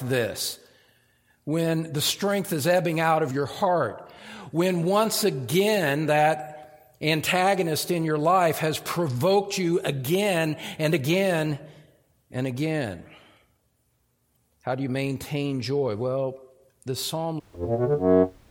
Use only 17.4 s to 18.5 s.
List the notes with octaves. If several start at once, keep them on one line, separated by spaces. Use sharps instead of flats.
F2
A#2
B2
D3
F#2